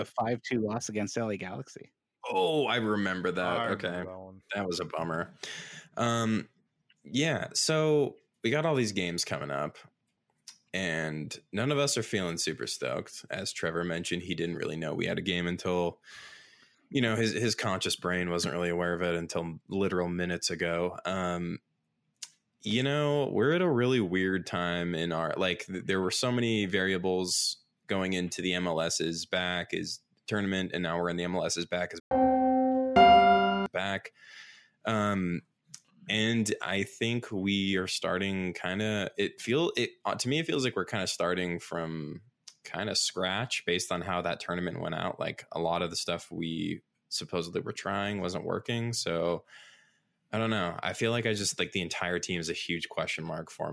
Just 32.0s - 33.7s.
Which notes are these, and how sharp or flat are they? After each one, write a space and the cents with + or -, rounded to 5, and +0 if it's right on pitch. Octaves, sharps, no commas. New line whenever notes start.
C4 +0 G5 -35
G3 +0 F5 +0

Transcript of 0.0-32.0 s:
a five-two loss against LA Galaxy. Oh, I remember that. I remember okay. that that was a bummer. Um, yeah, so we got all these games coming up, and none of us are feeling super stoked. As Trevor mentioned, he didn't really know we had a game until you know his his conscious brain wasn't really aware of it until literal minutes ago. Um, you know, we're at a really weird time in our like. th- There were so many variables going into the MLS's back is tournament, and now we're in the MLS's back is